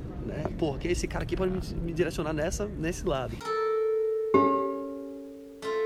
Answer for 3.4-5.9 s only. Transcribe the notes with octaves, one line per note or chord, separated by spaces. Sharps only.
A4 A#4
C#4 G4
A3 F4